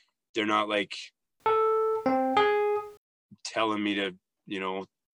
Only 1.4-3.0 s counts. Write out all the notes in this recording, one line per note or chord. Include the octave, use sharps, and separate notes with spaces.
A4
C4
G#4